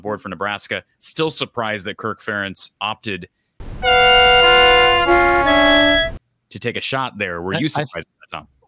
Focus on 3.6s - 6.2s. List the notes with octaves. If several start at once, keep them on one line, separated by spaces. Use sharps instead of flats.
B4 F5 F#5
F4 F#5
C#4 F4
D4 E5 G#6